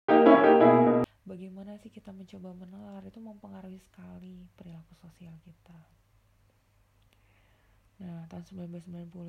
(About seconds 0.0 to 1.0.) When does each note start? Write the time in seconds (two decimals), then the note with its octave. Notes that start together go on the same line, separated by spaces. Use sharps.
0.08 A#3 D#4 G4
0.26 C#4 E4
0.34 A#3
0.43 D#4 G4
0.60 B2 E4 G#4
0.86 B2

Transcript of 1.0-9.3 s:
bagaimana sih kita mencoba menelar itu mempengaruhi sekali perilaku sosial kita. Nah, tahun 1990